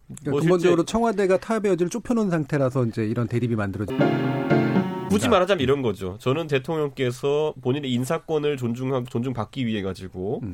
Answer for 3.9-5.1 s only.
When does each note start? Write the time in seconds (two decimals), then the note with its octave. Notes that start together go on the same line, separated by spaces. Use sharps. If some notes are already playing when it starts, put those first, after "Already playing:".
Already playing: C3
3.99 D#3 A3 C#4 F4
4.24 C3
4.50 D#3 A3 C#4 F4
4.75 F#3